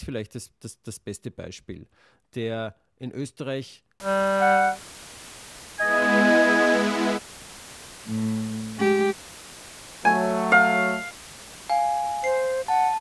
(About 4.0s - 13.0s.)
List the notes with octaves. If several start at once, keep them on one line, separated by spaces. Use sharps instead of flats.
G3
F#5
G#3 B3 E4 D#5 G#5
A2
G#3 G4
F#3 A3 G#5
F5
F5 G#5
C5 C7
F#5 A5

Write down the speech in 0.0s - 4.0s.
vielleicht das, das, das beste Beispiel, der in Österreich